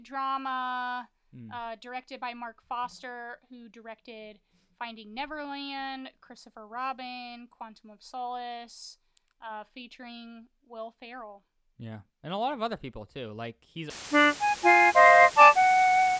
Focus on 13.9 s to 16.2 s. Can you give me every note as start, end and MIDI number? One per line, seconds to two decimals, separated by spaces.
14.12 14.29 62
14.40 14.54 80
14.63 14.90 65
14.63 14.90 80
14.95 15.24 72
14.95 15.24 75
14.95 15.24 77
14.95 15.24 84
15.37 15.48 74
15.37 15.48 80
15.37 15.48 81
15.37 15.48 86
15.55 16.14 78